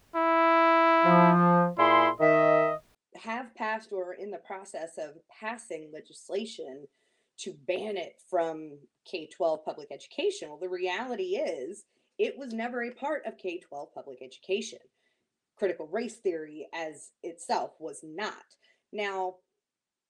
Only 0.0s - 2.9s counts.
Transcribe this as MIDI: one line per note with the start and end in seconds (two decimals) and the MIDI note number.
0.16 1.32 64
1.05 1.68 53
1.78 2.09 46
1.78 2.09 64
1.78 2.09 68
1.78 2.09 84
2.20 2.71 51
2.20 2.75 75
2.20 2.71 76